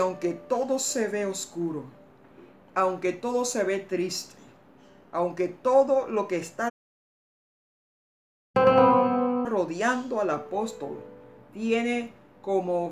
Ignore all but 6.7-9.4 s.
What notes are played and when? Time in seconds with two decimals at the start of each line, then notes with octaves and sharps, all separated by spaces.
8.56 C4
8.67 C4
8.77 B3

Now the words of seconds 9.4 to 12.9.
rodeando al apóstol tiene como